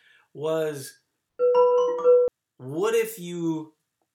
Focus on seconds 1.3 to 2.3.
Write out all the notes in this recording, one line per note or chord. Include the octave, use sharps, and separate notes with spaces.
B4
B4 B5
B4
C6
F4
D6
B4